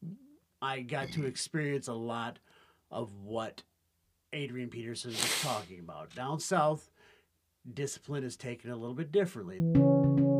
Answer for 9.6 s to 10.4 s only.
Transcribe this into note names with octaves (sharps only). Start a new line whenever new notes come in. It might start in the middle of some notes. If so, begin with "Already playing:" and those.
Already playing: E3
C#3 C#4
C#3
C#4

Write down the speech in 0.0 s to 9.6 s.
I got to experience a lot of what Adrian Peterson was talking about. Down south, discipline is taken a little bit differently.